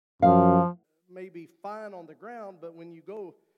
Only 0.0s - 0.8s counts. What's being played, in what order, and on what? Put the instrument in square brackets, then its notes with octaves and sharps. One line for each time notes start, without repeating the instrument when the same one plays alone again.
[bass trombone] F#2 [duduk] F3 [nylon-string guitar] F5